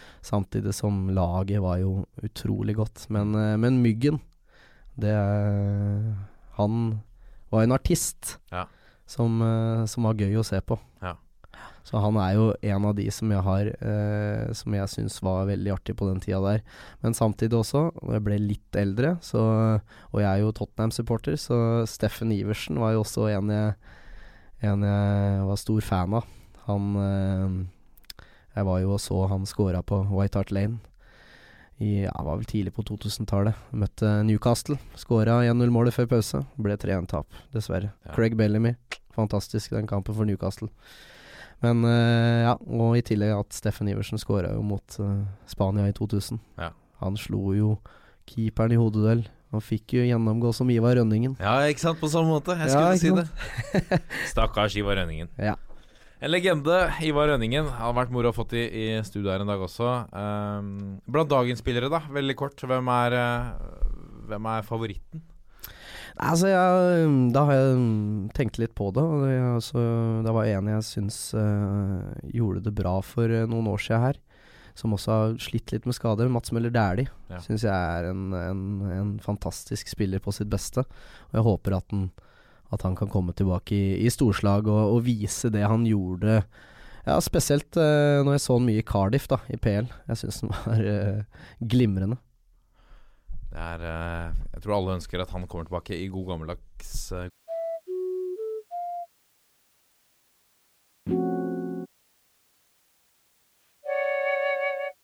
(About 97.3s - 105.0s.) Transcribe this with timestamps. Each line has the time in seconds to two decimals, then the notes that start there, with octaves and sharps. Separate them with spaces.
97.49 E5
97.87 F#4
98.37 A4
98.71 F5
101.07 F3 A3 C4 C#4 F#4
103.84 C#5 D5 F#5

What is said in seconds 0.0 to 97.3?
Samtidig som laget var jo utrolig godt. Men, eh, men Myggen, det Han var en artist Ja. som, eh, som var gøy å se på. Ja. Så han er jo en av de som jeg har eh, Som jeg syns var veldig artig på den tida der. Men samtidig også, når jeg ble litt eldre, så Og jeg er jo Tottenham-supporter, så Steffen Iversen var jo også en jeg, en jeg var stor fan av. Han eh, Jeg var jo og så han scora på White Hart Lane. I, ja, var vel tidlig på 2000-tallet. Møtte Newcastle. Skåra 1-0-målet før pause. Ble 3-1-tap, dessverre. Ja. Craig Bellamy. Fantastisk den kampen for Newcastle. Men eh, ja, og i tillegg at Steffen Iversen skåra jo mot eh, Spania i 2000. Ja. Han slo jo keeperen i hodeduell. Han fikk jo gjennomgå som Ivar Rønningen. Ja, ikke sant? På samme måte. Jeg Ja, si det. Stakkars Ivar Rønningen. Ja. En legende, Ivar Rønningen. Har vært moro å få i, i studio her en dag også. Um, blant dagens spillere, da, veldig kort. Hvem er, eh, hvem er favoritten? Altså, jeg, da har jeg tenkt litt på det. Og det, altså, det var en jeg syns uh, gjorde det bra for eh, noen år siden her. Som også har slitt litt med skader. Mats Møller Dæhlie Ja. syns jeg er en, en, en fantastisk spiller på sitt beste. Og jeg håper at, den, at han kan komme tilbake i, i storslag og, og vise det han gjorde. Ja, Spesielt uh, når jeg så han mye i Cardiff, da, i PL. Jeg syns han var uh, glimrende. Det er, eh, jeg tror alle ønsker at han kommer tilbake i god gammeldags, eh,